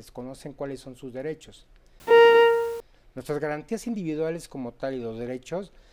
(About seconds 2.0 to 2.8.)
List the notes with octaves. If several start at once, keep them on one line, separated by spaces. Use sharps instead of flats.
A#4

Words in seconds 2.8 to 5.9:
Nuestras garantías individuales como tal y los derechos